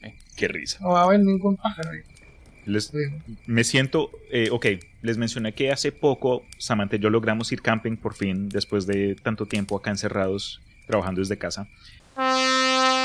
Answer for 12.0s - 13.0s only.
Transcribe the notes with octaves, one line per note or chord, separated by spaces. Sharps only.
C4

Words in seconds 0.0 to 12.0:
Qué risa. no va a haber ningún pájaro ahí. Les, me siento, eh, ok, les mencioné que hace poco Samantha y yo logramos ir camping por fin, después de tanto tiempo acá encerrados, trabajando desde casa.